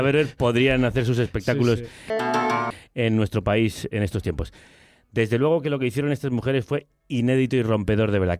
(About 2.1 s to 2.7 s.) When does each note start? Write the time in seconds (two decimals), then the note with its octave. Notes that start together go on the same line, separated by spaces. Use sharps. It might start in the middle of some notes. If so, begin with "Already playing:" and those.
Already playing: A3
2.19 B2
2.34 A#2 A4
2.50 A#2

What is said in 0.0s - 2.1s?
Berber podrían hacer sus espectáculos sí.